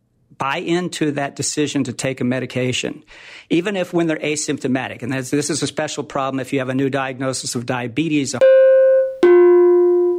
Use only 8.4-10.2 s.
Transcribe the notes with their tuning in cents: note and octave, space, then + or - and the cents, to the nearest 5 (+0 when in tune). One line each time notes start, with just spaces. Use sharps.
C5 +15
F4 +20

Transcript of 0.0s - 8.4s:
buy into that decision to take a medication, even if when they're asymptomatic. And this is a special problem if you have a new diagnosis of diabetes or